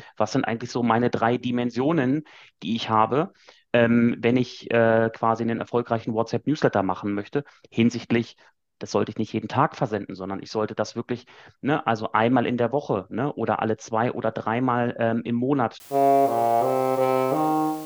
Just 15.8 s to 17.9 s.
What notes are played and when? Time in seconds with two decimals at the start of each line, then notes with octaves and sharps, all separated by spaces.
15.91 C#3
16.27 A#2
16.63 C3
16.98 C3
17.33 D#3